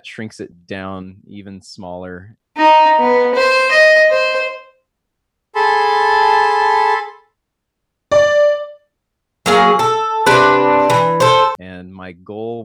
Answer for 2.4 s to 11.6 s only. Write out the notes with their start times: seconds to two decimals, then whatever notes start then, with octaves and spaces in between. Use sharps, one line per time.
2.57 D#4
3.00 B3
3.35 C5
3.72 D#5
4.11 C5
5.55 G#4 A4 A5 B5 C6
8.12 D5
9.46 F#3 A#3 G#4
9.79 A4
10.26 C3 D4 B4
10.90 E3
11.20 A4 C5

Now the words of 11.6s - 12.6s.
And my goal